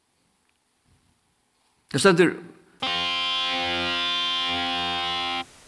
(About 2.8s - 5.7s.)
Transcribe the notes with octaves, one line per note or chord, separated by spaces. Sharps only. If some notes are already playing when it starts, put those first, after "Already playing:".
C4 F4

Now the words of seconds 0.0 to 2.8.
Det stender